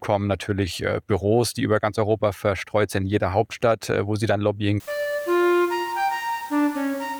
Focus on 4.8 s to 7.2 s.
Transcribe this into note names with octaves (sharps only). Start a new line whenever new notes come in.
D5
F4
A#5
G5
A#5
D4
C#4
A#5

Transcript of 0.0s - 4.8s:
kommen natürlich äh, Büros, die über ganz Europa verstreut sind, in jeder Hauptstadt, äh, wo sie dann Lobbying